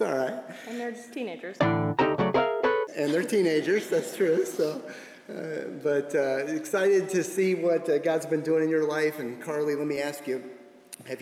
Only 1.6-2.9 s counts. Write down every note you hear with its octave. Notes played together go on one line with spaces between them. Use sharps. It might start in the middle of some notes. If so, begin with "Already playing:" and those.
A2 D3 E3 D4 D5
D2 D#4 G4 A4 A#5
C#3 F#3 A3 D5
G#4 A#4 C#5 E5 F5
G#4 A4 B4 C#5